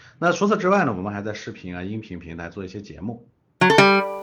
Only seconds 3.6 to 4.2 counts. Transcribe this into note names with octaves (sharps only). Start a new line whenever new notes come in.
F#3
A4
G3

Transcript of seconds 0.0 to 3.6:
那除此之外呢，我们还在视频啊、音频平台做一些节目。